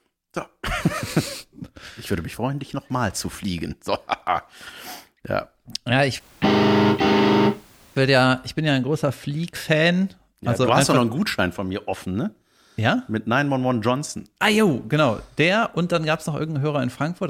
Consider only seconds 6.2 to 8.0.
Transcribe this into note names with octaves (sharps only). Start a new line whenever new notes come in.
G#3 D#4 G4
G#3 D#4 G4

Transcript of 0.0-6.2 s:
So. ich würde mich freuen, dich nochmal zu fliegen. So. ja. Ja, ich